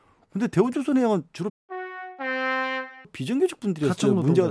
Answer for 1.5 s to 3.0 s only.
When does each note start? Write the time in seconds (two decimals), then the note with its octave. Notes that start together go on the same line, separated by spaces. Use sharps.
1.71 F#4
2.19 C4